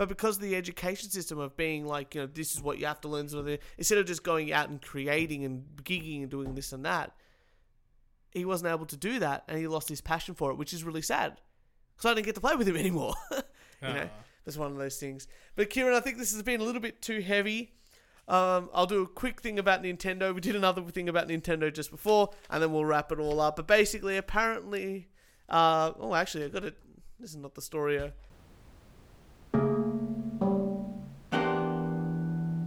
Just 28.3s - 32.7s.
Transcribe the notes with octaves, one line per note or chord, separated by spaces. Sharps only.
C#3 A3 A#3 G#4
G3
E2 B3 D4 G4 A#4 C5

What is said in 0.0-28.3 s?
But because of the education system of being like, you know, this is what you have to learn, sort of instead of just going out and creating and gigging and doing this and that, he wasn't able to do that, and he lost his passion for it, which is really sad. Because I didn't get to play with him anymore. you know, Ah. That's one of those things. But Kieran, I think this has been a little bit too heavy. Um, I'll do a quick thing about Nintendo. We did another thing about Nintendo just before, and then we'll wrap it all up. But basically, apparently, uh, oh, actually, I got it. This is not the story I